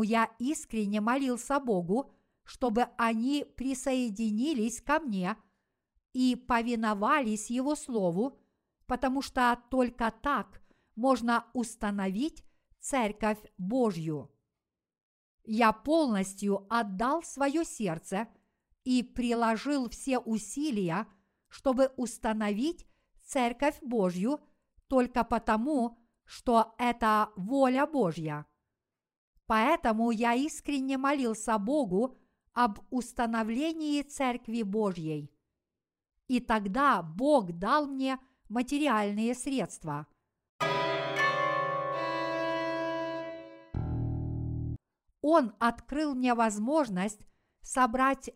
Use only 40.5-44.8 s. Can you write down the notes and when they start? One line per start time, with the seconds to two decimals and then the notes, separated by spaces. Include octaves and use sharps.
40.61 D#2 C#3 G3 E4 B5 D#6
41.16 C5 D5 C#6 A6 C#7
41.94 E4
43.74 D#1